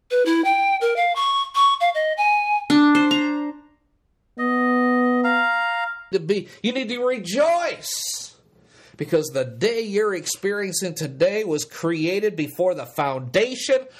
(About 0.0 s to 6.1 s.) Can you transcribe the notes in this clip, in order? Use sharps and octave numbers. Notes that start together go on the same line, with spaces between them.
B4
E4
G5
A#4
F5
C#6
C#6
F5
D#5
G#5
D4
C5
A#5
B3 D#5
F5 A#5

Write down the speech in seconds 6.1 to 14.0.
to be. You need to rejoice because the day you're experiencing today was created before the foundation